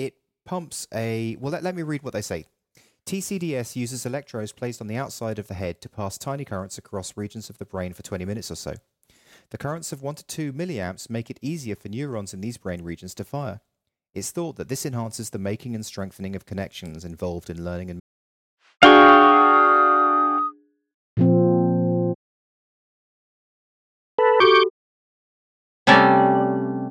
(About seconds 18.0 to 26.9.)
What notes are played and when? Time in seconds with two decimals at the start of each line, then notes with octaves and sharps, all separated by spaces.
18.83 D4 F#4 G#4 F5 G5 C#6 D#6
21.17 A#2 F3 C4
24.18 A4 B4
24.40 F#4 G4 A4 C#6 D6 G6
25.87 C3 G3 A3 C#4 D5